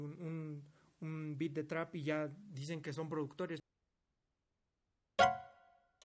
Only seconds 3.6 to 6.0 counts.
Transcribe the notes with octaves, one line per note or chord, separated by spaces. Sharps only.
C#5 F5 F#5 B5 C6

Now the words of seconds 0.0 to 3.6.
un, un, un, beat de trap y ya dicen que son productores,